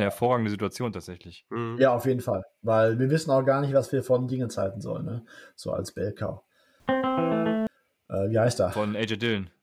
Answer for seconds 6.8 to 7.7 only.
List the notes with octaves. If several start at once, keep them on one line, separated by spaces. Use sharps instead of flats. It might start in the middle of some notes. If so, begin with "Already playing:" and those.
C4
C4
E3
A3
A3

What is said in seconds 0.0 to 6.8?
eine hervorragende Situation tatsächlich. Mhm. Ja, auf jeden Fall. Weil wir wissen auch gar nicht, was wir von Dingen halten sollen, ne? So als Bellcow.